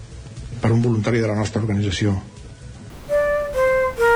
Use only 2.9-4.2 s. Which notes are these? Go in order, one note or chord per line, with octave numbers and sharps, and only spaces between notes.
D5
C5
A#4